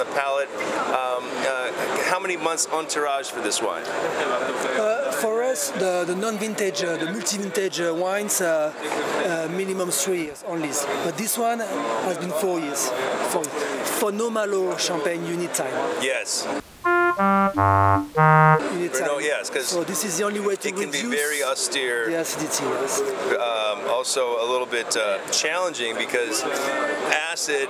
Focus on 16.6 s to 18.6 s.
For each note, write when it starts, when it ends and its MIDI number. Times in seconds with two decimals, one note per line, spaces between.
16.85 17.10 65
17.18 17.46 55
17.56 17.95 43
18.16 18.54 51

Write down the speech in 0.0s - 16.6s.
the palate. Um, uh, how many months en tirage for this wine? Uh, for us, the, the non-vintage, uh, the multi-vintage uh, wines, uh, uh, minimum three years only. But this one has been four years. For, for no malo champagne, you need time. Yes.